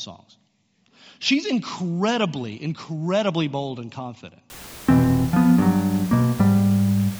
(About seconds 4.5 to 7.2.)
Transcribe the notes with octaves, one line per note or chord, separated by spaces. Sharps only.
F1 B2 E3 C4
F3 B3
G2 F#3
B2 A#3
G#2 G3